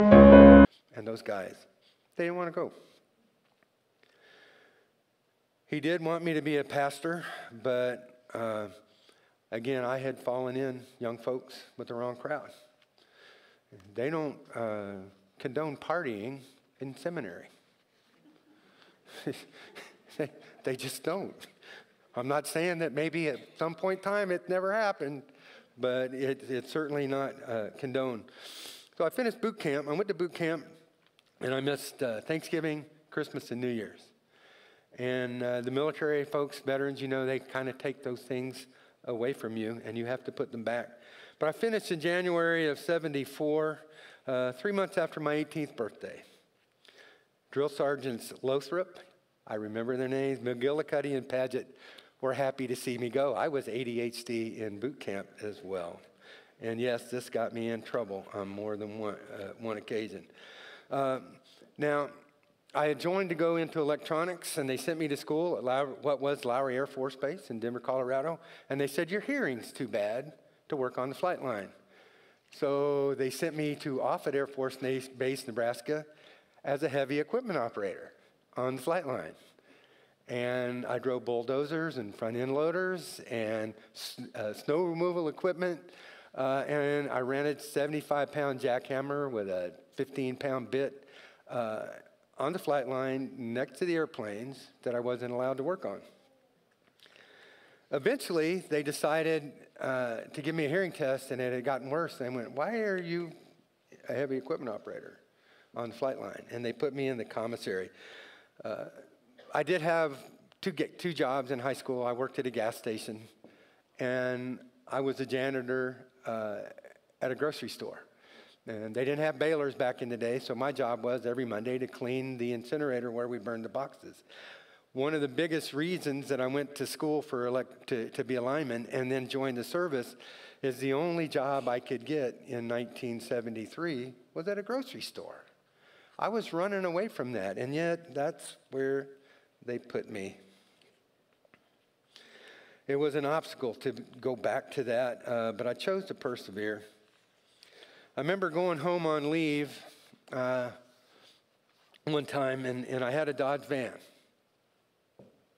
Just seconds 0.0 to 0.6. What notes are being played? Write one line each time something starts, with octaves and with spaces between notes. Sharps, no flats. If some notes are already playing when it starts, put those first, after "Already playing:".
Already playing: G#3
C#2 C#5
C#3 B4